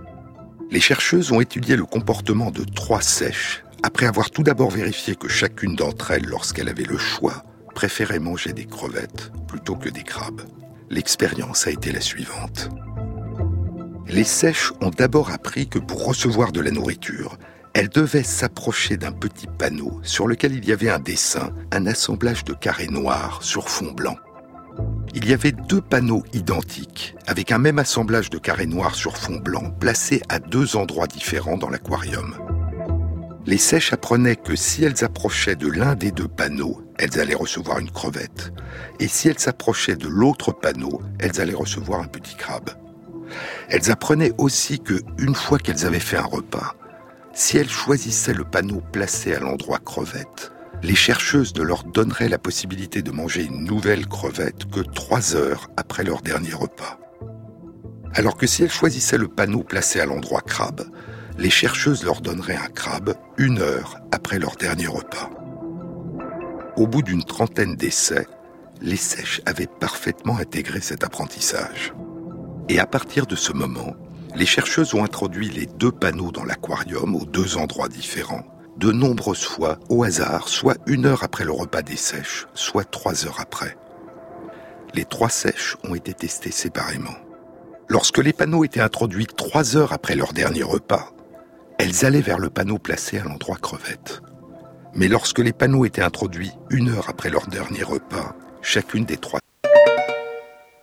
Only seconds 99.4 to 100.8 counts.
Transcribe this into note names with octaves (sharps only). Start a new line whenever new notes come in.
D5
A#5
A#4
F#5
A#4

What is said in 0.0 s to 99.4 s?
Les chercheuses ont étudié le comportement de trois sèches après avoir tout d'abord vérifié que chacune d'entre elles, lorsqu'elle avait le choix, préférait manger des crevettes plutôt que des crabes. L'expérience a été la suivante. Les sèches ont d'abord appris que pour recevoir de la nourriture, elles devaient s'approcher d'un petit panneau sur lequel il y avait un dessin, un assemblage de carrés noirs sur fond blanc. Il y avait deux panneaux identiques, avec un même assemblage de carrés noirs sur fond blanc, placés à deux endroits différents dans l'aquarium. Les sèches apprenaient que si elles approchaient de l'un des deux panneaux, elles allaient recevoir une crevette. Et si elles s'approchaient de l'autre panneau, elles allaient recevoir un petit crabe. Elles apprenaient aussi que, une fois qu'elles avaient fait un repas, si elles choisissaient le panneau placé à l'endroit crevette, les chercheuses ne leur donneraient la possibilité de manger une nouvelle crevette que trois heures après leur dernier repas. Alors que si elles choisissaient le panneau placé à l'endroit crabe, les chercheuses leur donneraient un crabe une heure après leur dernier repas. Au bout d'une trentaine d'essais, les sèches avaient parfaitement intégré cet apprentissage. Et à partir de ce moment, les chercheuses ont introduit les deux panneaux dans l'aquarium aux deux endroits différents, de nombreuses fois au hasard, soit une heure après le repas des sèches, soit trois heures après. Les trois sèches ont été testées séparément. Lorsque les panneaux étaient introduits trois heures après leur dernier repas, elles allaient vers le panneau placé à l'endroit crevette. Mais lorsque les panneaux étaient introduits une heure après leur dernier repas, chacune des trois